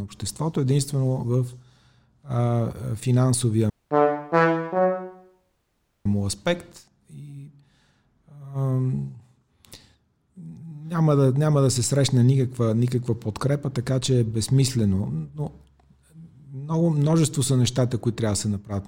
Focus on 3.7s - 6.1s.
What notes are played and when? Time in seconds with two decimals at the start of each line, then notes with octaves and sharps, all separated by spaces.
3.92 D3
4.33 E3
4.73 F#3